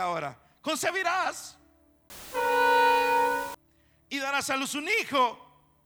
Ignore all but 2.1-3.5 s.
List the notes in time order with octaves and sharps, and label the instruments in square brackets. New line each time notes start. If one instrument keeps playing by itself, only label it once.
[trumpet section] C#4 A#4 B4 A#5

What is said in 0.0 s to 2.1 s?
ahora. Concebirás